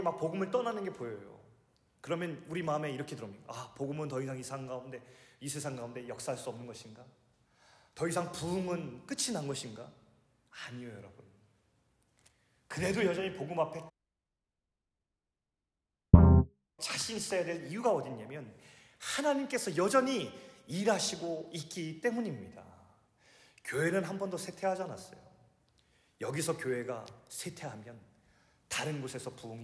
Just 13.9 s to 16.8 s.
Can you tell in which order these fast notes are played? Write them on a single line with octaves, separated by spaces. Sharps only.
E2 G3 C3